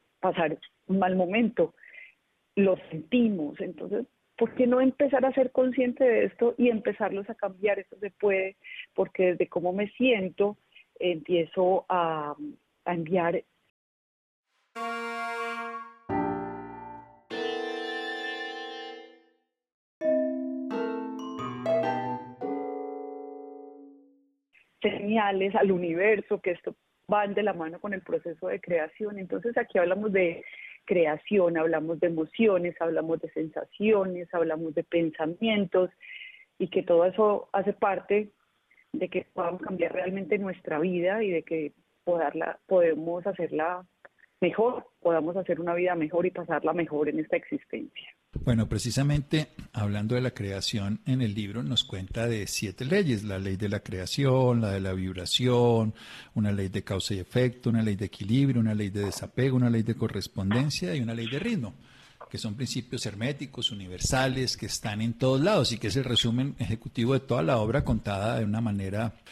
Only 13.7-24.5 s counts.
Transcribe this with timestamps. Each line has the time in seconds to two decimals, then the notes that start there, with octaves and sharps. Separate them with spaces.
14.76 A#3 C#6
16.09 A#1 D4 G4
17.31 B3 C4 E4 A4 A#4 A6
20.01 C4 E4 D#5
20.71 A3 A4 A#4
21.19 C6
21.39 B2 G4 C6 D#6
21.66 A#4 E5 G5
21.83 D#4 G4 B4 A5
22.41 C#4 G#4 A4 B4 F#5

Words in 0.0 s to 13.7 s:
pasar un mal momento. Lo sentimos. Entonces, ¿por qué no empezar a ser consciente de esto y empezarlos a cambiar? Eso se puede, porque desde cómo me siento empiezo a, enviar